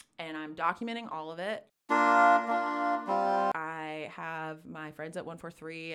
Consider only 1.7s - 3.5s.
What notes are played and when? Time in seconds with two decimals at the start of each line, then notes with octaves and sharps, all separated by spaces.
1.90 A#3 D4 F4
2.48 A#3 D4 F4
3.07 G3 C4 F4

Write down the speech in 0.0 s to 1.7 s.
and I'm documenting all of it.